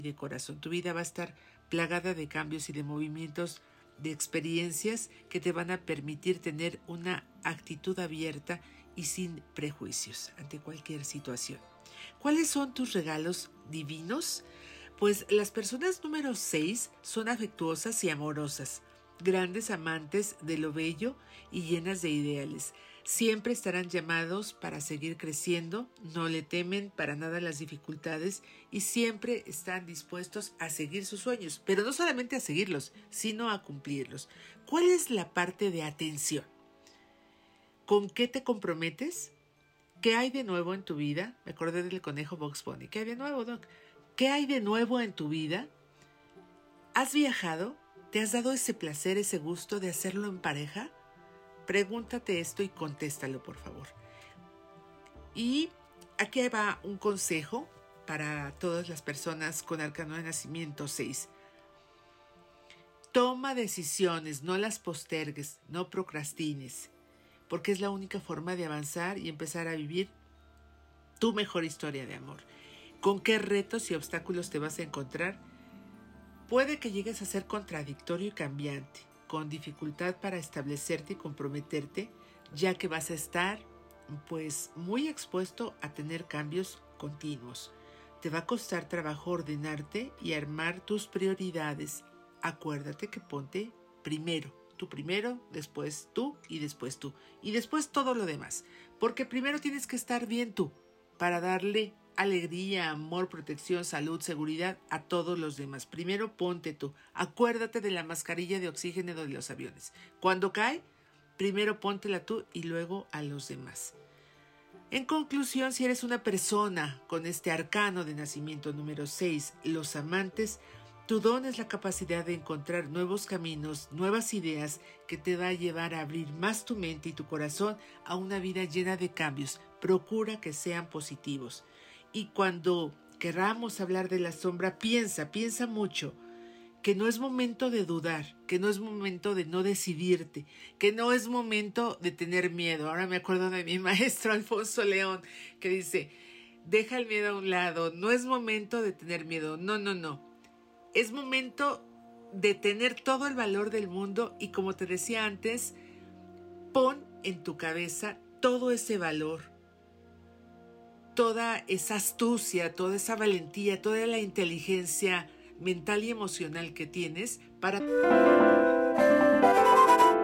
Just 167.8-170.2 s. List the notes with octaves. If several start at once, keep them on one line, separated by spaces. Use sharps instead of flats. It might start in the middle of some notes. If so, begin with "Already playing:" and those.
Already playing: D4
B4
F4
C4 E4
D4 F4
C4 E4
E5
C4 D5
D4
C4
D4
G4 B4 F5
A4 C5 G5
B5
G4 B4 C6
E4 G4 B5
F4 A4 B5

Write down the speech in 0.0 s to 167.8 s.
de corazón. Tu vida va a estar plagada de cambios y de movimientos, de experiencias que te van a permitir tener una actitud abierta y sin prejuicios ante cualquier situación. ¿Cuáles son tus regalos divinos? Pues las personas número 6 son afectuosas y amorosas grandes amantes de lo bello y llenas de ideales. Siempre estarán llamados para seguir creciendo, no le temen para nada las dificultades y siempre están dispuestos a seguir sus sueños, pero no solamente a seguirlos, sino a cumplirlos. ¿Cuál es la parte de atención? ¿Con qué te comprometes? ¿Qué hay de nuevo en tu vida? Me acordé del conejo Box Bunny. ¿Qué hay de nuevo, Doc? ¿Qué hay de nuevo en tu vida? ¿Has viajado? ¿Te has dado ese placer, ese gusto de hacerlo en pareja? Pregúntate esto y contéstalo, por favor. Y aquí va un consejo para todas las personas con arcano de nacimiento 6. Toma decisiones, no las postergues, no procrastines, porque es la única forma de avanzar y empezar a vivir tu mejor historia de amor. ¿Con qué retos y obstáculos te vas a encontrar? Puede que llegues a ser contradictorio y cambiante, con dificultad para establecerte y comprometerte, ya que vas a estar pues muy expuesto a tener cambios continuos. Te va a costar trabajo ordenarte y armar tus prioridades. Acuérdate que ponte primero, tú primero, después tú y después tú. Y después todo lo demás. Porque primero tienes que estar bien tú para darle alegría, amor, protección, salud, seguridad a todos los demás. Primero ponte tú. Acuérdate de la mascarilla de oxígeno de los aviones. Cuando cae, primero póntela tú y luego a los demás. En conclusión, si eres una persona con este arcano de nacimiento número 6, los amantes, tu don es la capacidad de encontrar nuevos caminos, nuevas ideas que te va a llevar a abrir más tu mente y tu corazón a una vida llena de cambios. Procura que sean positivos. Y cuando queramos hablar de la sombra, piensa, piensa mucho, que no es momento de dudar, que no es momento de no decidirte, que no es momento de tener miedo. Ahora me acuerdo de mi maestro Alfonso León, que dice, deja el miedo a un lado, no es momento de tener miedo, no, no, no. Es momento de tener todo el valor del mundo y como te decía antes, pon en tu cabeza todo ese valor toda esa astucia, toda esa valentía, toda la inteligencia mental y emocional que tienes para